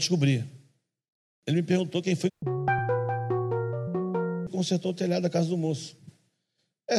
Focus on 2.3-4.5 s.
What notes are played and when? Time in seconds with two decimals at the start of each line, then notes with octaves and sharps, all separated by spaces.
2.42 C#3
2.47 C3 F#4
2.57 C#3
2.68 B2 G5
2.78 A#2
2.89 B4
3.09 G5
3.30 F#4
3.51 A#4
3.72 B2 D5
3.87 F3
3.95 F#4
4.01 F#3
4.14 F3 A#4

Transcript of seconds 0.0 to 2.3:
descobrir. Ele me perguntou quem foi